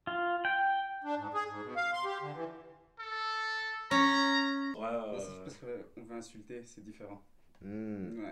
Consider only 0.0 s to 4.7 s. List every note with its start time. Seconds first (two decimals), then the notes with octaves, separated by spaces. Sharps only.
0.07 F4
0.45 G5
1.04 D4
1.17 G#2
1.34 G#4
1.48 G#2
1.62 B2
1.76 F5
1.93 C6
2.05 G4
2.22 D3
2.34 E3
2.99 A4
3.91 C#4 A#5